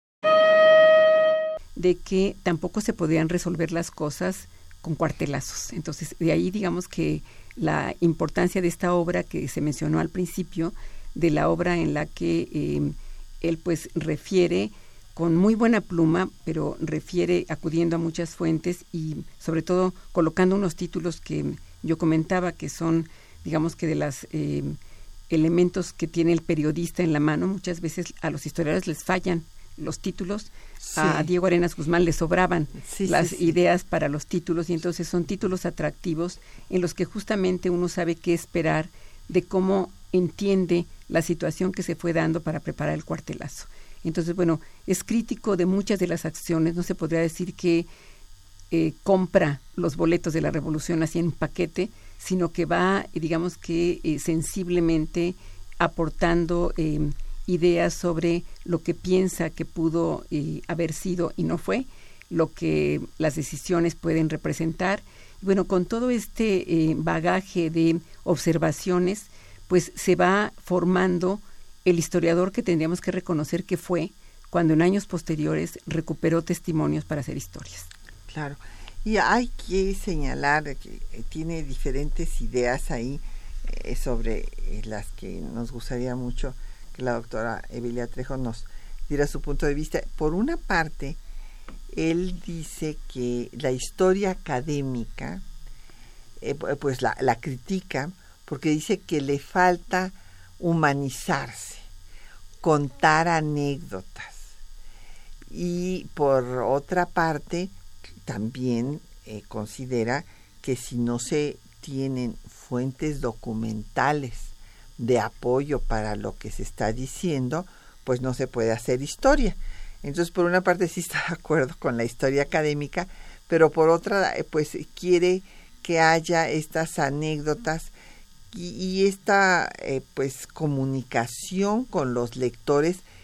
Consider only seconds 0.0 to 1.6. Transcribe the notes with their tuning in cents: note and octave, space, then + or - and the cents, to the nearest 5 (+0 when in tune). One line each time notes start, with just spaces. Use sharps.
D#5 +25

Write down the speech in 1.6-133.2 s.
de que tampoco se podían resolver las cosas con cuartelazos. Entonces, de ahí digamos que la importancia de esta obra que se mencionó al principio, de la obra en la que él pues refiere con muy buena pluma, pero refiere acudiendo a muchas fuentes y sobre todo colocando unos títulos que yo comentaba que son, digamos que de los eh, elementos que tiene el periodista en la mano, muchas veces a los historiadores les fallan los títulos, a Diego Arenas Guzmán le sobraban las ideas para los títulos y entonces son títulos atractivos en los que justamente uno sabe qué esperar de cómo entiende la situación que se fue dando para preparar el cuartelazo. Entonces, bueno, es crítico de muchas de las acciones, no se podría decir que eh, compra los boletos de la revolución así en paquete, sino que va, digamos que eh, sensiblemente aportando em, ideas sobre lo que piensa que pudo eh, haber sido y no fue, lo que las decisiones pueden representar. Bueno, con todo este bagaje de observaciones, pues se va formando el historiador que tendríamos que reconocer que fue cuando en años posteriores recuperó testimonios para hacer historias. Claro. Y hay que señalar que eh, tiene diferentes ideas ahí eh, sobre eh, las que nos gustaría mucho que la doctora Evelia Trejo nos diera su punto de vista. Por una parte, él dice que la historia académica, pues la, la critica porque dice que le falta humanizarse, contar anécdotas. Y por otra parte, también eh, considera que si no se tienen fuentes documentales de apoyo para lo que se está diciendo, pues no se puede hacer historia. Entonces, por una parte sí está de acuerdo con la historia académica, pero por otra, eh, pues quiere que haya estas anécdotas y, esta eh, pues comunicación con los lectores